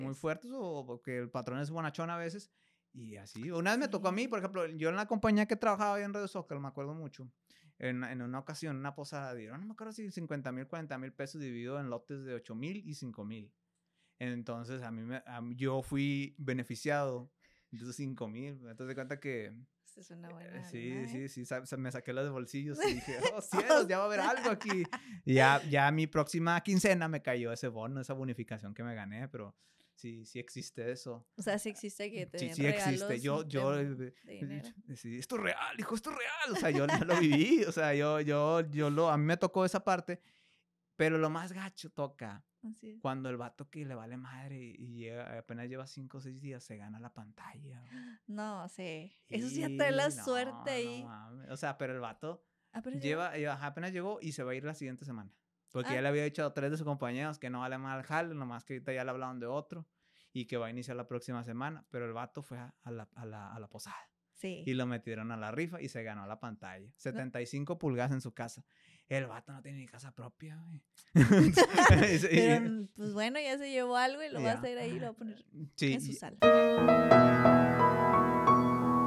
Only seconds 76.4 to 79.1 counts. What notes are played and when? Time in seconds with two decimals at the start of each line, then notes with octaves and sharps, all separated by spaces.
76.42 A#3 D#5
76.77 E2
76.88 E5
77.11 B2 E5
77.45 E2 E5
77.79 A#3 B5
78.13 E2 C#6
78.47 B2 C#6
78.82 E2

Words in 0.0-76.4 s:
Muy fuertes o porque el patrón es bonachón a veces. Y así, una vez me tocó a mí, por ejemplo, yo en la compañía que trabajaba en Radio Soccer, me acuerdo mucho, en, en una ocasión, una posada, dieron, no me acuerdo si 50 mil, 40 mil pesos dividido en lotes de 8 mil y 5 mil. Entonces, a mí, me, yo fui beneficiado de esos 5 mil. Entonces, de cuenta que... Es una buena. Eh, sí, sí, sí, me saqué los bolsillos y dije, oh cielos, ya va a haber algo aquí. Y ya, ya mi próxima quincena me cayó ese bono, esa bonificación que me gané, pero sí, sí existe eso. O sea, sí existe que te Sí, sí existe. Yo, yo, sí, esto es real, hijo, esto es real. O sea, yo no lo viví, o sea, yo, yo, yo lo, a mí me tocó esa parte, pero lo más gacho toca cuando el vato que le vale madre y apenas lleva cinco o seis días, se gana la pantalla. No, sí. Eso sí, ya la suerte ahí. o sea, pero el vato ah, lleva, apenas llegó y se va a ir la siguiente semana. Porque ya ah. le había dicho a tres de sus compañeros que no vale mal jale, nomás que ahorita ya le hablaron de otro y que va a iniciar la próxima semana. Pero el vato fue a, la, a, la, a la posada. Sí. Y lo metieron a la rifa y se ganó la pantalla. 75 pulgadas en su casa. El vato no tiene ni casa propia, güey. Pero, pues bueno, ya se llevó algo y lo va a hacer ahí, lo va a poner en su sala.